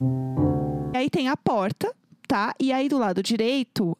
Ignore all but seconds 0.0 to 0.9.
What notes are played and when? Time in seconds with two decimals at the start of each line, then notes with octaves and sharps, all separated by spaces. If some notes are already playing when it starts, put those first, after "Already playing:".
Already playing: C3 C4
0.37 D2